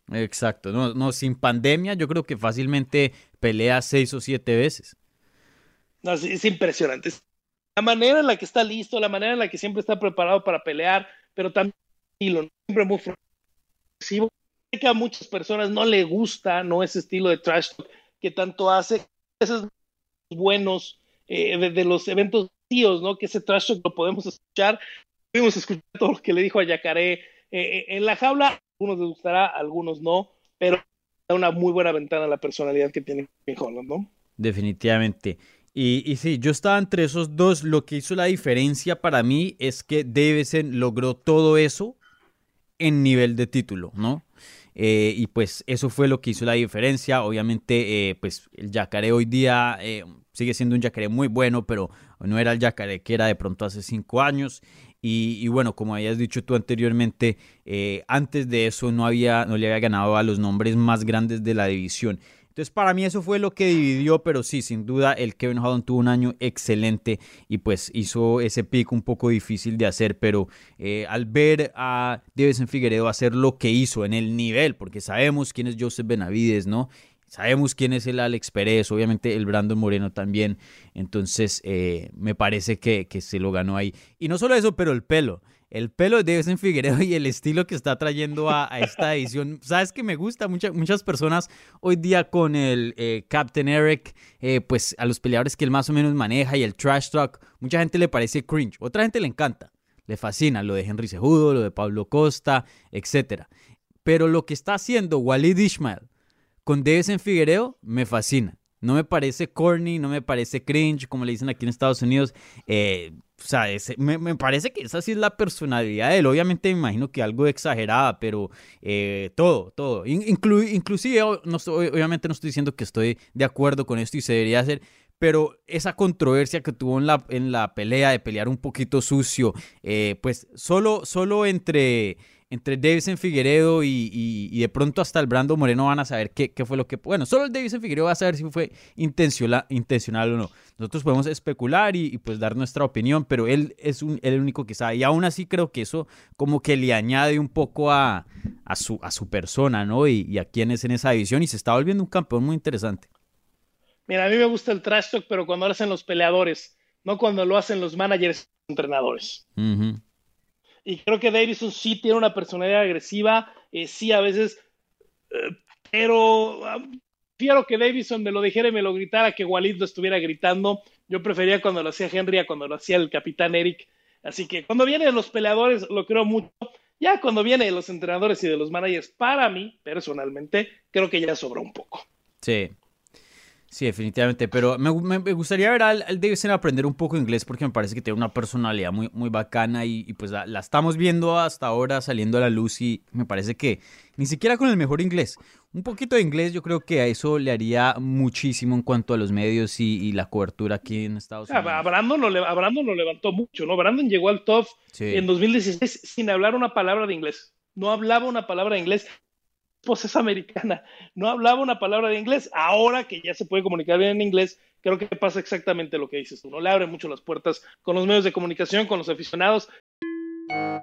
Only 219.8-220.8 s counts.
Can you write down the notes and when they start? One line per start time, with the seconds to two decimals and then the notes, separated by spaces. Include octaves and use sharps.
220.02 E4
220.50 G#2 D#3 F#5